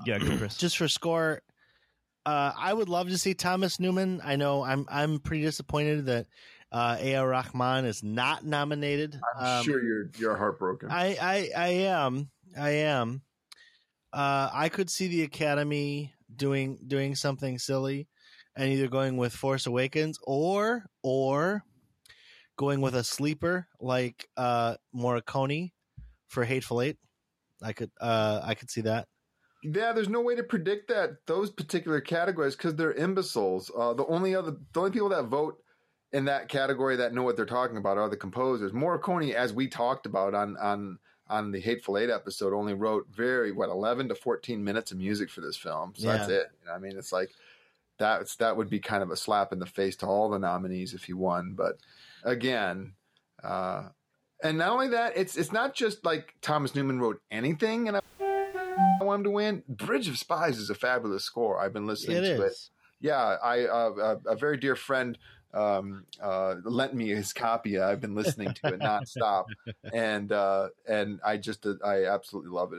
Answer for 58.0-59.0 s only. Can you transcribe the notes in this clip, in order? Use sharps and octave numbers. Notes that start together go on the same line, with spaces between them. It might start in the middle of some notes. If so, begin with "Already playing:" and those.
G4 E5
A6
F#4
F#3 G5